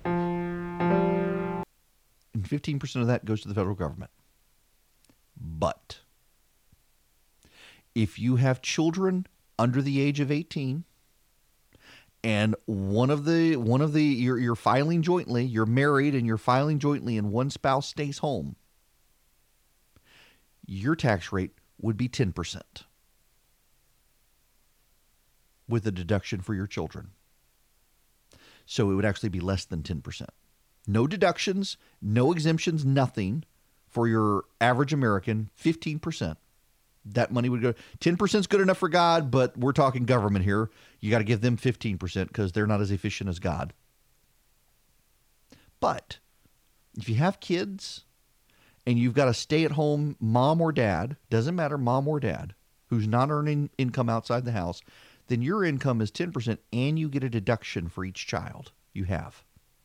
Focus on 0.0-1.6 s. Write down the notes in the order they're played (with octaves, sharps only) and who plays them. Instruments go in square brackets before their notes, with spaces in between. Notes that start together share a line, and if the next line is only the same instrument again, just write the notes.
[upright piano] F3
F3
G3